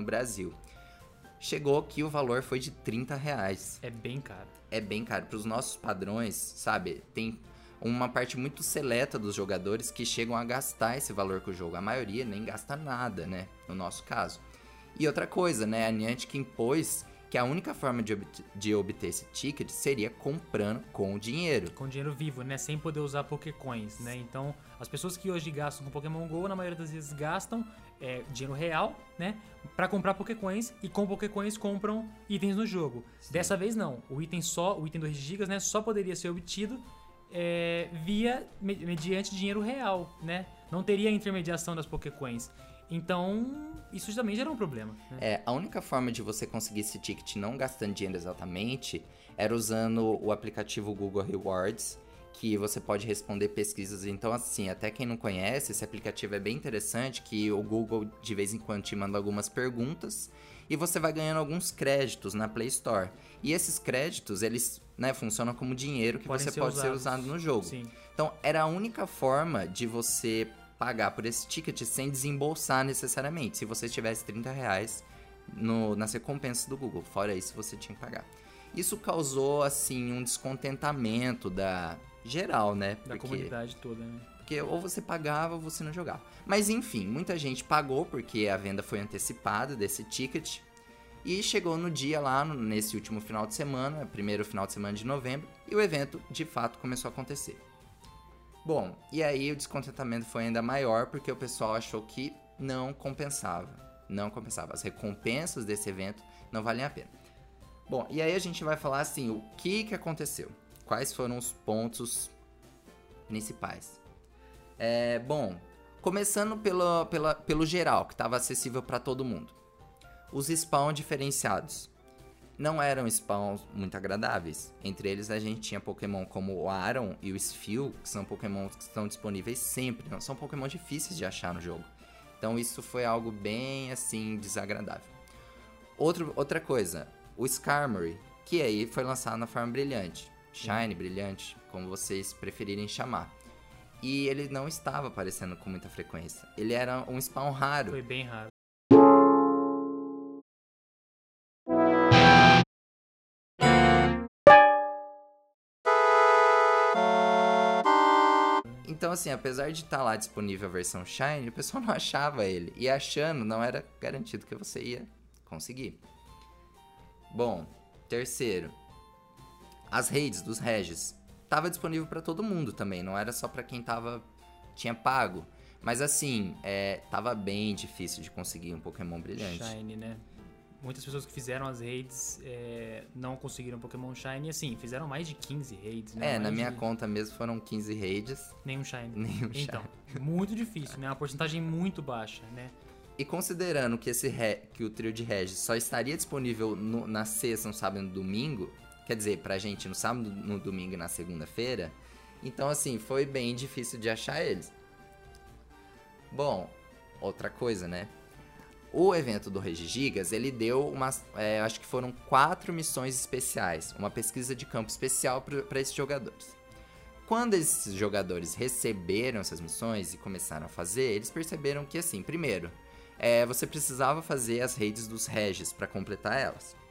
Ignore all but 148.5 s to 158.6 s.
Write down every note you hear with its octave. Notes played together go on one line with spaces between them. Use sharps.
C#4 F4 G#4 A4
B1 B3 E4
E2 B2 F3 G5
D2 F3 A#3 C4 B4 F#5
D5 G#5
G#4 A4 B4 E5
F#3 A3 F5
D4 D#4 G4 C6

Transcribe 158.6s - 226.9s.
Né? Então, assim, apesar de estar tá lá disponível a versão Shine, o pessoal não achava ele. E achando, não era garantido que você ia conseguir. Bom, terceiro. As raids dos Regis. Tava disponível para todo mundo também, não era só para quem tava tinha pago. Mas assim, é, tava bem difícil de conseguir um Pokémon brilhante. Shine, né? Muitas pessoas que fizeram as raids é, não conseguiram Pokémon Shine. E assim, fizeram mais de 15 raids, né? É, mais na minha de... conta mesmo foram 15 raids. Nenhum Shine. Nenhum então, muito difícil, né? Uma porcentagem muito baixa, né? E considerando que esse re... que o trio de Regis só estaria disponível no... na sexta, no sábado e no domingo, quer dizer, pra gente no sábado, no domingo e na segunda-feira, então assim, foi bem difícil de achar eles. Bom, outra coisa, né? O evento do Regigigas, ele deu umas, é, acho que foram quatro missões especiais, uma pesquisa de campo especial para esses jogadores. Quando esses jogadores receberam essas missões e começaram a fazer, eles perceberam que, assim, primeiro, é, você precisava fazer as redes dos Regis para completar elas.